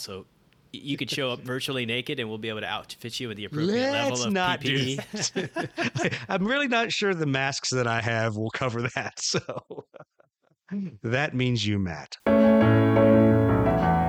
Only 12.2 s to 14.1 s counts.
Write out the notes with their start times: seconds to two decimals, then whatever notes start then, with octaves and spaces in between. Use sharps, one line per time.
12.26 A3 C#4 C#5
12.44 C#4
12.61 A2 C#4 C#5
12.79 C#4
12.96 A3 C#4 C#5
13.13 A2
13.31 A2
13.49 B1
13.66 E2 E4 E5
13.83 E2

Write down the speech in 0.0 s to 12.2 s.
So you could show up virtually naked, and we'll be able to outfit you with the appropriate Let's level of not PPE. I'm really not sure the masks that I have will cover that. So that means you, Matt.